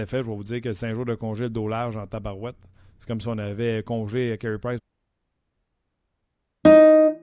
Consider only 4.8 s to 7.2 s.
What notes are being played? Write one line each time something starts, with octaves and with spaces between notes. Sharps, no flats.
D#4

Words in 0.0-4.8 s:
effet. Je vais vous dire que le 5 jours de congé dos large en tabarouette. C'est comme si on avait congé Carey Price